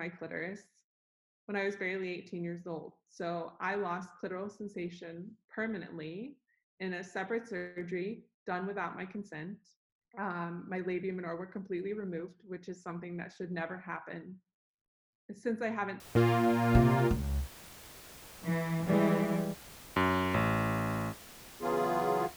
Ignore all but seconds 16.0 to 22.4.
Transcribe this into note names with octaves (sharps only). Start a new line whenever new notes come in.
A#2 A#3 F4
C3
C#2
E3
E3 G3 G#3
F#2
A1
C#3 E3 F#3 B3 F4 G#4